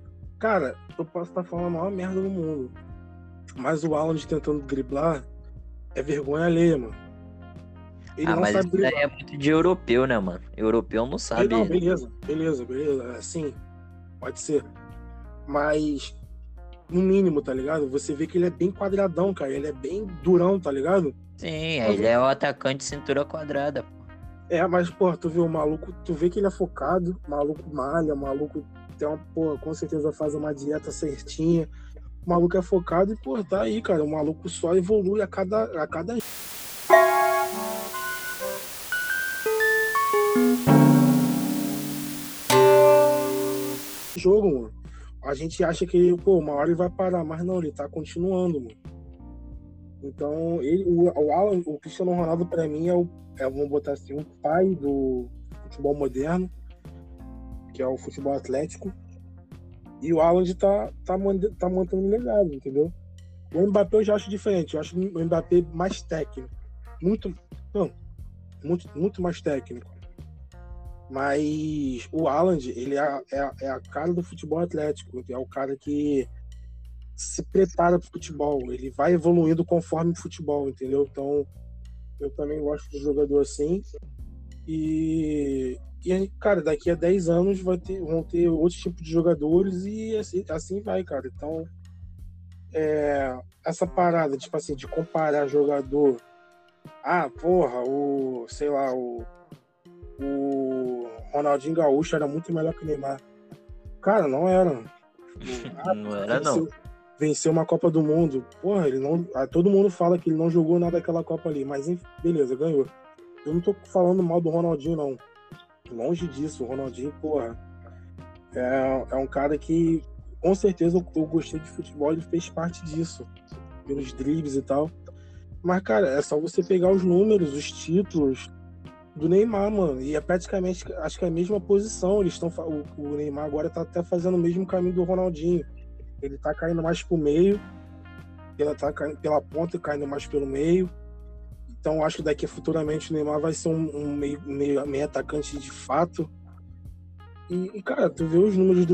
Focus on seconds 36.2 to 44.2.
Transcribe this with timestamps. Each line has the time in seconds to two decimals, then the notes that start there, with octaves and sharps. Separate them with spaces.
36.90 F#4 E5 F5 G#5 C#6
37.53 G3 A3
37.94 C6 F#6
38.41 G3 C5
38.92 F#6
39.10 G6
39.46 A4
39.60 A6
39.95 C#6
40.13 G#4
40.35 B3
40.67 D3 F3 G#3 B3 C4 D4
42.50 C3 D4